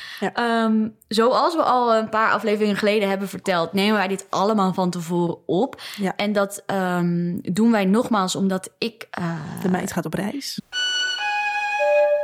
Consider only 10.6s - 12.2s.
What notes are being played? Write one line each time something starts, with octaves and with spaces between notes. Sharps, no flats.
F#6
G#5
D5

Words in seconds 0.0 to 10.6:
Ja. Ehm, zoals we al een paar afleveringen geleden hebben verteld, nemen wij dit allemaal van tevoren op. Ja. En dat ehm, doen wij nogmaals omdat ik eh, De meid gaat op reis.